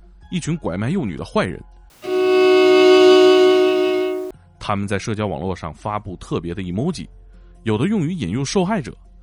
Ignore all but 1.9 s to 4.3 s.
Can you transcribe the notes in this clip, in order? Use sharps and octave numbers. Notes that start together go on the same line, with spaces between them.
D#4 F#4